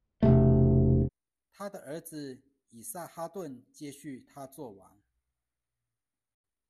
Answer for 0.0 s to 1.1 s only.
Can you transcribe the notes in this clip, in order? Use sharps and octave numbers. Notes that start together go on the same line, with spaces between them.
E1 C3 A3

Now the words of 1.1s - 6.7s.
他的儿子以撒哈顿接续他做王。